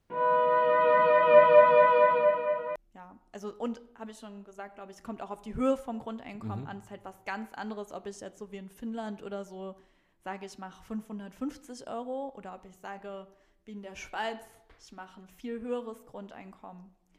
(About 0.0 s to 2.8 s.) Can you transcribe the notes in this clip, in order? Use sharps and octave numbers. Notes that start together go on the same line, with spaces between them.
B4 D#5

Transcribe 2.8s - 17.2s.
ja, also und habe ich schon gesagt, glaube ich, kommt auch auf die Höhe vom Grundeinkommen Mhm. an. Es ist halt was ganz anderes, ob ich jetzt so wie in Finnland oder so sage, ich mache 550 Euro oder ob ich sage, wie in der Schweiz, ich mache ein viel höheres Grundeinkommen.